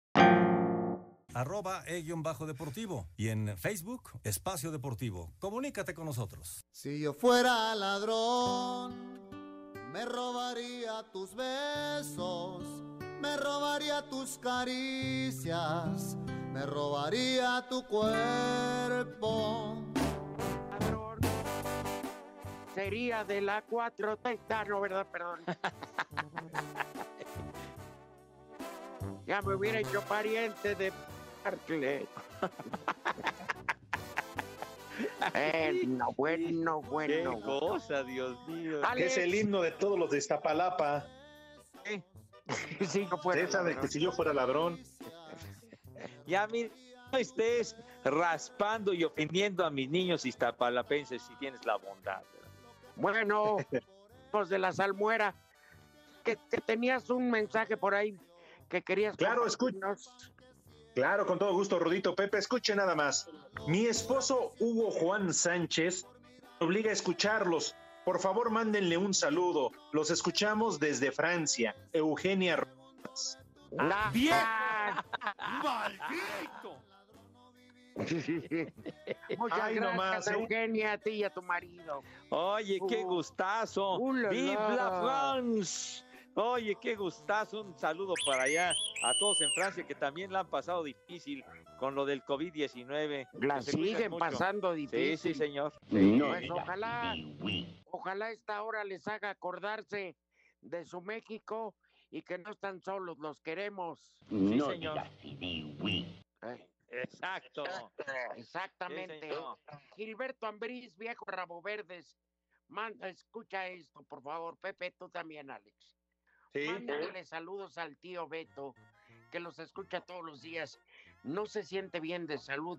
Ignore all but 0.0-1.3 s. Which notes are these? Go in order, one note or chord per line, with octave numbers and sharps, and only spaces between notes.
A1 F#2 F3 G5